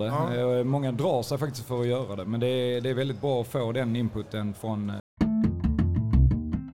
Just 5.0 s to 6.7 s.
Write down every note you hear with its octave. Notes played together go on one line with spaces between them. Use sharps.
A3
F2
D2
F2
A2
C2
D#2
C4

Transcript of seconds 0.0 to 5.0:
Ja. Eh, Många drar sig faktiskt för att göra det men det är, det är väldigt bra att få den inputen från...